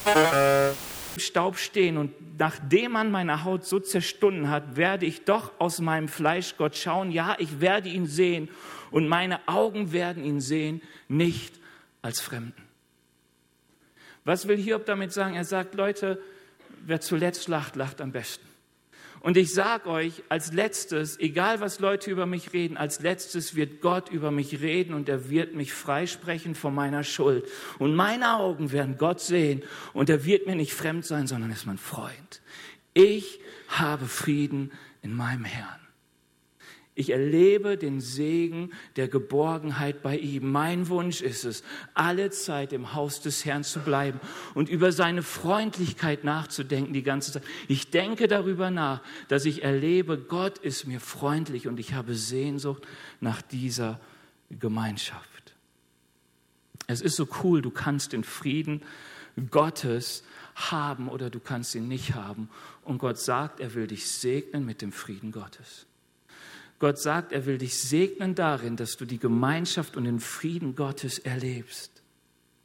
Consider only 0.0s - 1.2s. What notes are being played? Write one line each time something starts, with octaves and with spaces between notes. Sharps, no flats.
G#3
D#3
E3
C#3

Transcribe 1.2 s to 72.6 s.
Staub stehen und nachdem man meine Haut so zerstunden hat, werde ich doch aus meinem Fleisch Gott schauen. Ja, ich werde ihn sehen und meine Augen werden ihn sehen, nicht als Fremden. Was will Hiob damit sagen? Er sagt, Leute, wer zuletzt lacht, lacht am besten. Und ich sag euch, als letztes, egal was Leute über mich reden, als letztes wird Gott über mich reden und er wird mich freisprechen von meiner Schuld. Und meine Augen werden Gott sehen und er wird mir nicht fremd sein, sondern ist mein Freund. Ich habe Frieden in meinem Herrn. Ich erlebe den Segen der Geborgenheit bei ihm. Mein Wunsch ist es, alle Zeit im Haus des Herrn zu bleiben und über seine Freundlichkeit nachzudenken die ganze Zeit. Ich denke darüber nach, dass ich erlebe, Gott ist mir freundlich und ich habe Sehnsucht nach dieser Gemeinschaft. Es ist so cool, du kannst den Frieden Gottes haben oder du kannst ihn nicht haben. Und Gott sagt, er will dich segnen mit dem Frieden Gottes. Gott sagt, er will dich segnen darin, dass du die Gemeinschaft und den Frieden Gottes erlebst.